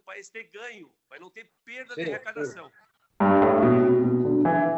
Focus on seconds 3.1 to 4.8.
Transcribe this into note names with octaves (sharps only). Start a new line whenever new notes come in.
G2
A2
B2
C3
B2
D3
E3